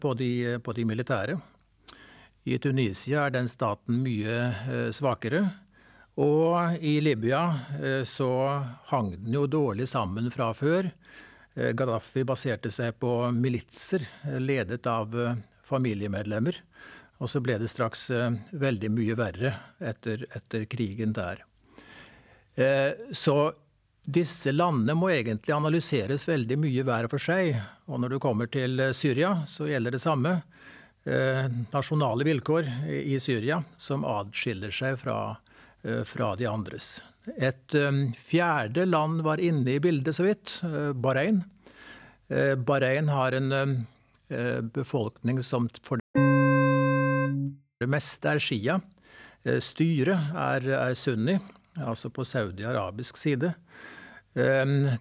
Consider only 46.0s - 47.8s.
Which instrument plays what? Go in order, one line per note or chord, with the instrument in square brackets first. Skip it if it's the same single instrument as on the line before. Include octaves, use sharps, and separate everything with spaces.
[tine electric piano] C#3 C#4 [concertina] C5